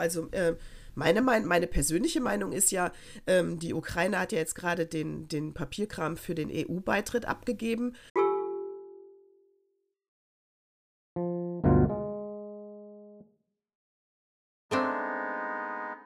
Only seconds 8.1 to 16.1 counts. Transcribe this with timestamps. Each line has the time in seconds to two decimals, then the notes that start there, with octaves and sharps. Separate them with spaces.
8.16 F4 G4 A4 G#5 C#6 E6
11.16 F3
11.64 G1 D2 B2 F#3 F4 F5
11.90 G#3
14.71 G#3 A3 B3 C4 D4 D#4